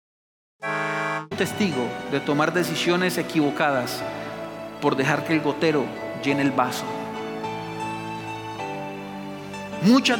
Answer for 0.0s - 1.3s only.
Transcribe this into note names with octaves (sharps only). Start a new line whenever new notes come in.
D#3 G#3 A4 C#5 E5 G5